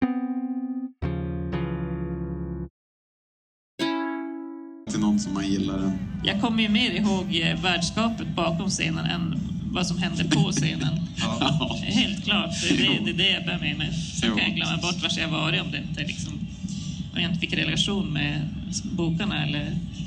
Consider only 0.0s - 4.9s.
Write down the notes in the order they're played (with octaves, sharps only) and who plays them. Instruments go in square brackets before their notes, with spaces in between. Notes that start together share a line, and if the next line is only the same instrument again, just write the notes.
[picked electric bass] B3 C4
D#2 C#3 F3
C#2 C#3 E3 F3
[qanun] C#4 E4 C#5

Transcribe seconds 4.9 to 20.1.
till någon som man gillar än... Jag kommer ju mer ihåg eh, värdskapet bakom scenen än vad som hände på scenen. Ja. Helt klart. Det är det, det, är det jag bär med mig. Sen Jo. kan jag glömma bort vart jag varit om det inte liksom, om jag inte fick relation med bokarna eller